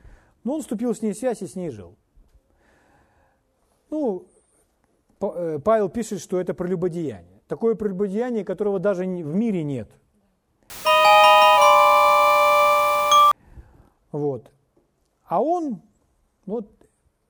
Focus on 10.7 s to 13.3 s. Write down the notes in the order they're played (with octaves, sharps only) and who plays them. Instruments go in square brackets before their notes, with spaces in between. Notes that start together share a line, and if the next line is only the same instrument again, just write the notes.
[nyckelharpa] D#5 [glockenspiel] B5
[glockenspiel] G#5
B5
B5
[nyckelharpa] D5 [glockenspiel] C6
[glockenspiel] D6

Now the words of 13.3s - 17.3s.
Вот. А он, вот,